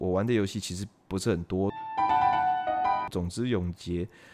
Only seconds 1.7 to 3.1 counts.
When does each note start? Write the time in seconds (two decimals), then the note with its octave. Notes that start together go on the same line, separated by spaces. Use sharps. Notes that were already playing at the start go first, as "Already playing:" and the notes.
Already playing: A5
1.98 G5 B5
2.09 F#5 A5
2.21 G5 B5
2.33 F#5 A5
2.67 D#5 F#5
2.84 G5 B5